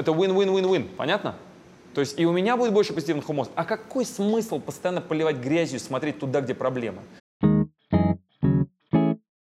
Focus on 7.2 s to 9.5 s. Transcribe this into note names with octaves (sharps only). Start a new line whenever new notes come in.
D#2 D#3 G#3
F#2 E3 G#3 D#4 G#4
D#2 C#3 F#3
E3 A3 C#4 E4 G#4